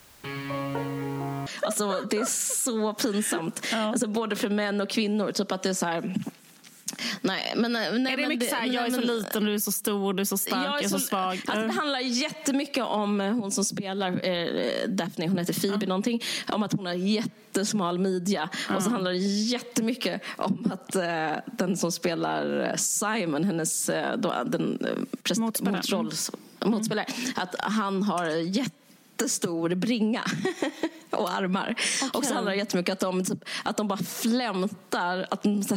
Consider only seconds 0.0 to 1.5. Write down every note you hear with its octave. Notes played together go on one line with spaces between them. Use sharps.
C#3 G#4
C#5
A#4
G#4
G#4
F4